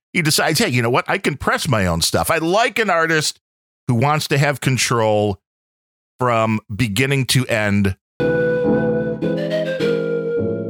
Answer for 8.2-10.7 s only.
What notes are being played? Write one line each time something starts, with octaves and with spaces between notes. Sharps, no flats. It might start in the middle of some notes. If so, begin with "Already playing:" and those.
Already playing: D2 C3 E3 A3 B4
D2 C3 E3 A3
E3 G#3 C4 B4
D5
D#5
C5
E3 G#3 C4 A#4
A2 F3 G#3 C#4